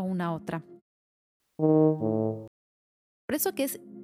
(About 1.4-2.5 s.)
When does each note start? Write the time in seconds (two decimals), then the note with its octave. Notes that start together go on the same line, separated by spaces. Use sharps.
1.59 D#3
2.01 A2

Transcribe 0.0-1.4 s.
una otra.